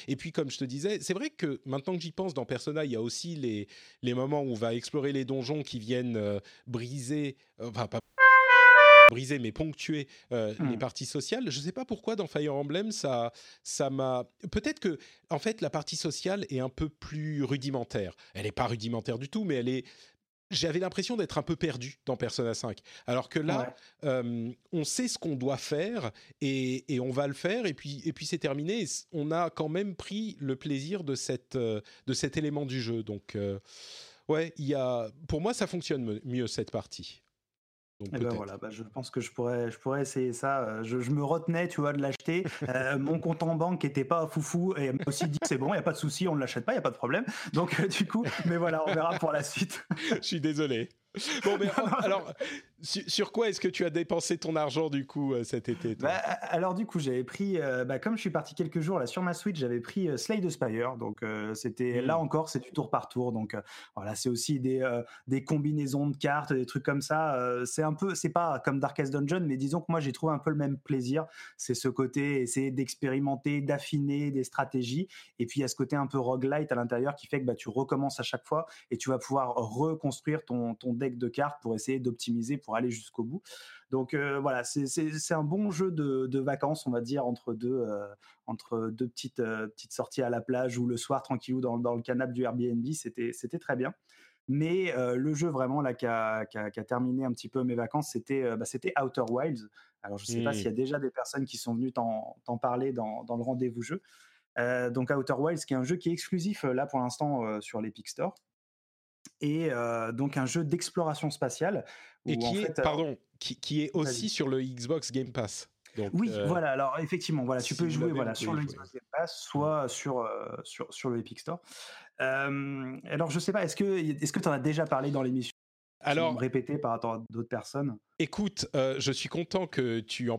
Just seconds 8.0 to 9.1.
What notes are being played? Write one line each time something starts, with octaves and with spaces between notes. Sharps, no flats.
C5
B4
D5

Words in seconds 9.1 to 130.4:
briser mais ponctuer euh, les hmm. parties sociales. Je ne sais pas pourquoi dans Fire Emblem ça ça m'a peut-être que en fait la partie sociale est un peu plus rudimentaire. Elle n'est pas rudimentaire du tout mais elle est j'avais l'impression d'être un peu perdu dans Persona 5. Alors que là, euh, on sait ce qu'on doit faire et, on va le faire et puis, et puis c'est terminé. On a quand même pris le plaisir de, cette, euh, de cet élément du jeu. Donc, euh, ouais, il y a, pour moi, ça fonctionne mieux cette partie. Eh ben voilà, bah, je pense que je pourrais, je pourrais essayer ça. Euh, je, me retenais, tu vois, de l'acheter. Euh, mon compte en banque n'était pas foufou et m'a aussi dit c'est bon, il y a pas de souci, on ne l'achète pas, il y a pas de problème. Donc euh, du coup, mais voilà, on verra pour la suite. je suis désolé. Bon, mais alors, sur, quoi est-ce que tu as dépensé ton argent du coup euh, cet été bah, Alors du coup, j'avais pris, euh, bah, comme je suis parti quelques jours là sur ma Switch, j'avais pris euh, Slay the Spire. Donc c'était là hmm. encore, c'est du tour par tour. Donc voilà, c'est aussi des des combinaisons de cartes, des trucs comme ça. c'est un peu, c'est pas comme Darkest Dungeon, mais disons que moi j'ai trouvé un peu le même plaisir. C'est ce côté essayer d'expérimenter, d'affiner des stratégies. Et puis il y a ce côté un peu roguelite à l'intérieur qui fait que bah, tu recommences à chaque fois et tu vas pouvoir reconstruire ton ton deck de cartes pour essayer d'optimiser aller jusqu'au bout. Donc euh, voilà, c'est un bon jeu de, vacances, on va dire, entre deux, euh, entre deux petites, euh, petites sorties à la plage ou le soir tranquillou dans, dans le canapé du Airbnb. C'était très bien. Mais le jeu vraiment là qui a, terminé un petit peu mes vacances, c'était bah, Outer Wilds. Alors je ne sais pas s'il y a déjà des personnes qui sont venues t'en parler dans, dans le rendez-vous jeu. donc Outer Wilds, qui est un jeu qui est exclusif là pour l'instant sur l'Epic Store et donc un jeu d'exploration spatiale. Et qui est, pardon, qui, est aussi sur le Xbox Game Pass. oui, voilà. Alors effectivement, voilà, tu peux jouer voilà sur le Xbox Game Pass, soit sur sur sur le Epic Store. alors je sais pas, est-ce que est-ce que tu en as déjà parlé dans l'émission? Alors, répéter par rapport à d'autres personnes Écoute, euh, je suis content que tu en